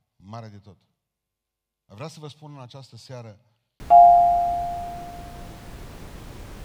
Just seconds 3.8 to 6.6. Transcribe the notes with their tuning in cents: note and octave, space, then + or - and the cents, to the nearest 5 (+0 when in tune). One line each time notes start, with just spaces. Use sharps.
F5 +0 G#5 -20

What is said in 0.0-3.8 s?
mare de tot. Vreau să vă spun în această seară